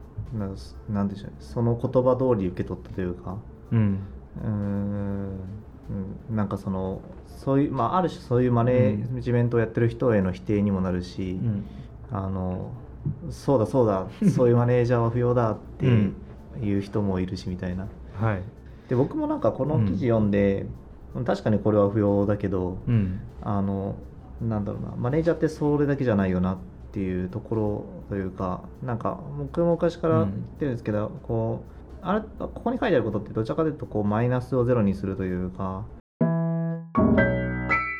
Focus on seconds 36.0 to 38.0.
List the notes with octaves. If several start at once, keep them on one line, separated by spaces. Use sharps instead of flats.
E3
E1 B1 A2 C3 A#3 C#6
B1 C#5 G6 B6
E6 B6 C#7 D7